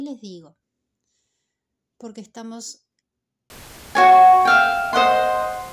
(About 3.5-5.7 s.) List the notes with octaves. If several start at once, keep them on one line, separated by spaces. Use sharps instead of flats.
F#4 C#5 G#5
E5 F5 G5
C5 D#5 F#5 C6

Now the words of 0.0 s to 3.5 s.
les digo? Porque estamos